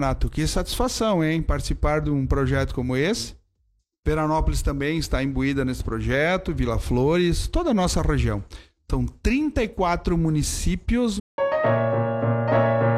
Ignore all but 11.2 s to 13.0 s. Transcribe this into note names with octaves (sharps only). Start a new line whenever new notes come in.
C#5
D#5
A#2 C#5 E5
A#2
A#2
D#5
A#2 C#5 E5
A#2